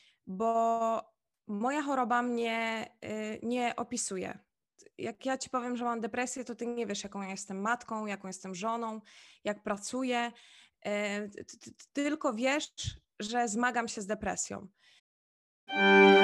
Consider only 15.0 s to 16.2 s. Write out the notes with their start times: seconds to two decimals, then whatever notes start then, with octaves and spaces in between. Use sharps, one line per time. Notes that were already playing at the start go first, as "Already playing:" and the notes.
15.72 G3 D4 G5